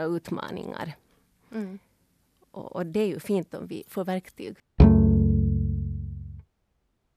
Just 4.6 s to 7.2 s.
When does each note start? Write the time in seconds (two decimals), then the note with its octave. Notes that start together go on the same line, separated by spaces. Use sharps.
4.80 C#2 F#2 A3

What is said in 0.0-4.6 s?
utmaningar. Mm. Och, och, det är ju fint om vi får verktyg